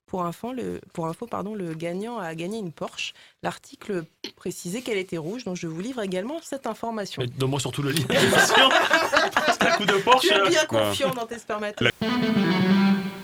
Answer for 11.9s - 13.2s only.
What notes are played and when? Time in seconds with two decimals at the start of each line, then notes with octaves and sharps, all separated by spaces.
12.02 A3
12.09 B3
12.23 A3
12.37 G3
12.44 E3
12.50 F#3
12.61 F#3
12.70 G3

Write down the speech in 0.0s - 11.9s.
Pour info, le, pour info pardon, le gagnant a gagné une Porsche. L'article précisait qu'elle était rouge, donc je vous livre également cette information. Donne-moi surtout le lien. Coup de Porsche. Tu es bien euh, confiant dans tes spermatozoïdes.